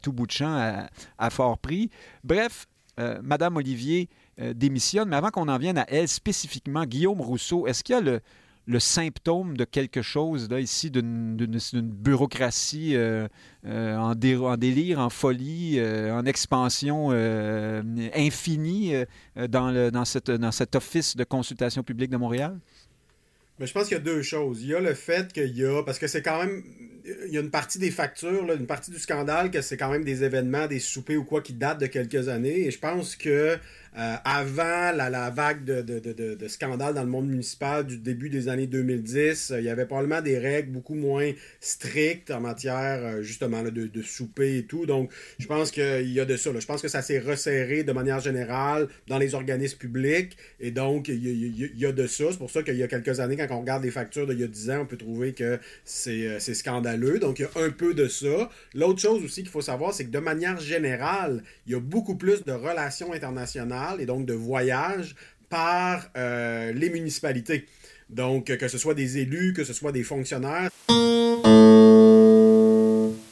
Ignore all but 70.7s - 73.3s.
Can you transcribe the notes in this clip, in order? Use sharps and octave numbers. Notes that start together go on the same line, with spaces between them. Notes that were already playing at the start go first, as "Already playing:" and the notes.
A#3
A2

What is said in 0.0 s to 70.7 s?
tout bout de champ à, fort prix. Bref, euh, Madame Olivier euh, démissionne. Mais avant qu'on en vienne à elle spécifiquement, Guillaume Rousseau, est-ce qu'il y a le, symptôme de quelque chose là ici d'une bureaucratie euh, euh, en, délire, en folie, en expansion infinie dans, cet office de consultation publique de Montréal? Mais je pense qu'il y a deux choses. Il y a le fait qu'il y a, parce que c'est quand même, il y a une partie des factures, là, une partie du scandale, que c'est quand même des événements, des soupers ou quoi qui datent de quelques années. Et je pense que euh, avant la, vague de, de, de, de, scandales dans le monde municipal du début des années 2010, euh, il y avait probablement des règles beaucoup moins strictes en matière euh, justement de, de souper et tout. Donc, je pense qu'il y a de ça. Là. Je pense que ça s'est resserré de manière générale dans les organismes publics. Et donc, il y a, il y a de ça. C'est pour ça qu'il y a quelques années, quand on regarde les factures d'il y a 10 ans, on peut trouver que c'est scandaleux. Donc, il y a un peu de ça. L'autre chose aussi qu'il faut savoir, c'est que de manière générale, il y a beaucoup plus de relations internationales et donc de voyage par euh, les municipalités. Donc, que ce soit des élus, que ce soit des fonctionnaires,